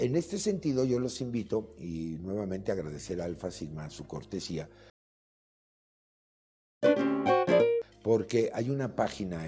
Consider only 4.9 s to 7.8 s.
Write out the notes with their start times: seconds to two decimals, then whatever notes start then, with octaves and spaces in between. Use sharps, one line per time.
6.83 D4 F#4 B4 D5
6.96 D2 C4 C#4 G4
7.26 F#4 C5 F#5 G5
7.47 F3 E4 G#4 D5
7.60 A#4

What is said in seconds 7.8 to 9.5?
porque hay una página